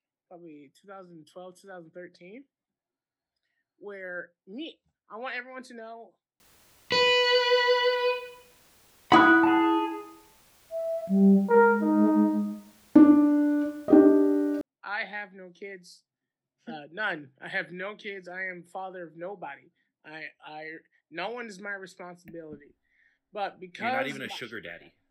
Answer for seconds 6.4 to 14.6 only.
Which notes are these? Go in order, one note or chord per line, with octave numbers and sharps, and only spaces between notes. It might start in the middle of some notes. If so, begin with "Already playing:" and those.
B4
E4 F#5 B5 D#6 F#6
G#4 A5
E5
G3
G#3 A#4
D#4
D4
D4 G4 D#5